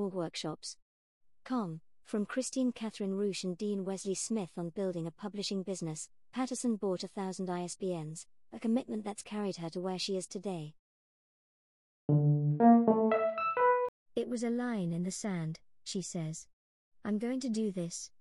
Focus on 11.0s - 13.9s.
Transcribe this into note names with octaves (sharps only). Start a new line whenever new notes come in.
D3
A#3
A3
E5
E6
B4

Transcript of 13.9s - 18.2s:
It was a line in the sand, she says. I'm going to do this,